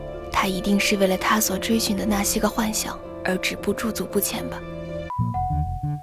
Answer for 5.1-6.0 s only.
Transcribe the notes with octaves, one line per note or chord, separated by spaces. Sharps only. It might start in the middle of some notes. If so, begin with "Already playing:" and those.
Already playing: B5
A#2 F3 A#3
F1 F#5
D#2 D3
F1
D3